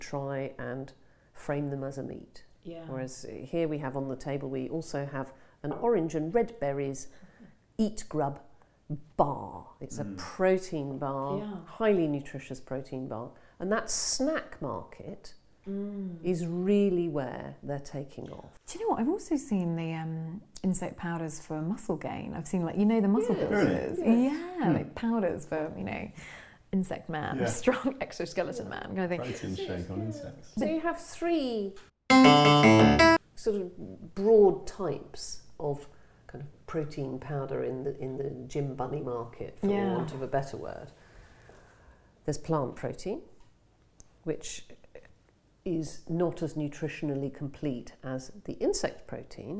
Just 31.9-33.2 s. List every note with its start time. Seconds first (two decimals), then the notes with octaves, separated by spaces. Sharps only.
32.10 C4
32.24 D3
32.45 D3
32.63 A2
32.80 D2
32.99 E4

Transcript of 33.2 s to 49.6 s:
sort of broad types of kind of protein powder in the in the gym bunny market, for Yeah. want of a better word. There's plant protein, which is not as nutritionally complete as the insect protein.